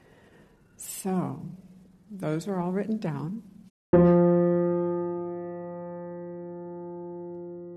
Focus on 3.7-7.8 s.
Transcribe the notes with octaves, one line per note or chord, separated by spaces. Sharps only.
F3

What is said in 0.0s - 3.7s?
So, those are all written down.